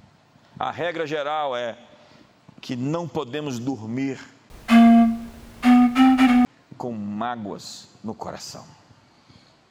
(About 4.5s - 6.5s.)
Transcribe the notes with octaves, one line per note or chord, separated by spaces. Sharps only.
A#3
B3
C4
C4
B3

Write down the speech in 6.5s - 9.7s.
com mágoas no coração.